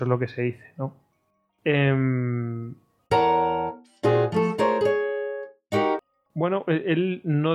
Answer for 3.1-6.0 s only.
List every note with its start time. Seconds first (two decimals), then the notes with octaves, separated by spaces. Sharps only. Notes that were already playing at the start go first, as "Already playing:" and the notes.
3.11 E2 A#4 C#5 F#5 A5 A#5
4.03 A#2 C4 F4 F#4 G#4
4.32 F3 A3 A4
4.58 A3 F4 G#4 A#4 C5 C#5
4.81 G#4 C#5
5.72 D#4 F#4 G4 A#4 F5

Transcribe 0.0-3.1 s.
es lo que se dice, ¿no? Em,